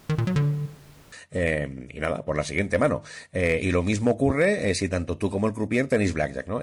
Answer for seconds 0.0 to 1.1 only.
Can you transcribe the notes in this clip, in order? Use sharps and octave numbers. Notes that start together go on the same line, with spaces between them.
D#3
A#2
F#3
D3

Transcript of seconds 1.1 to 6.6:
eh, y nada, por la siguiente mano. Eh, y lo mismo ocurre eh, si tanto tú como el croupier tenéis blackjack, ¿no?